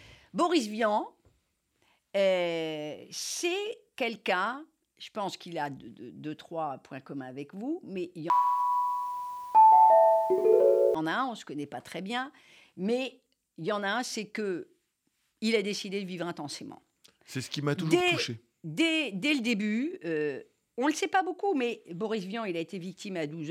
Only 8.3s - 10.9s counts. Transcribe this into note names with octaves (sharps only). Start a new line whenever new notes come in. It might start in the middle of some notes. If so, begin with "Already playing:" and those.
Already playing: B5 C#6
A5
F#5
E5
F#4
G#4
A4
B4
C#5